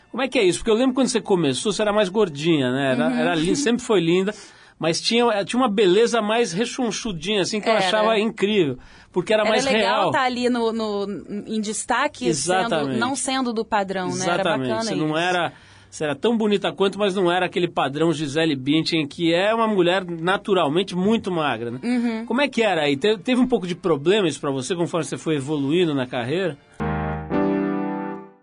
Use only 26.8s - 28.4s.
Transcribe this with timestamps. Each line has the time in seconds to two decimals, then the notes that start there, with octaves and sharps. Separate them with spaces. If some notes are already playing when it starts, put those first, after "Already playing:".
Already playing: D#2 D#3 G#3
27.30 E3 G3 B3 D4